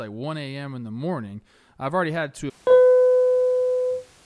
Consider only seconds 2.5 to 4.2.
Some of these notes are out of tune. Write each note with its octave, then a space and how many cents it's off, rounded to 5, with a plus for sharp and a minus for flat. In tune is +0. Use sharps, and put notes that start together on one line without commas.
B4 +35